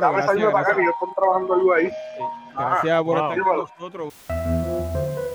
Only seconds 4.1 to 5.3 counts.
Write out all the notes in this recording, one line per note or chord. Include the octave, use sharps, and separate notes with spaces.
E2 E5
E2
F3
E2
D3 C5
B4